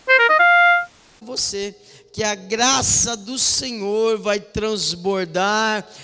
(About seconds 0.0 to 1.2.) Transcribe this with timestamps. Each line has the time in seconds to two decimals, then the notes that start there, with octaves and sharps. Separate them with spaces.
0.09 C5
0.19 A#4
0.29 D#5
0.39 F5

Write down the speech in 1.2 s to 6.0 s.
você que a graça do Senhor vai transbordar,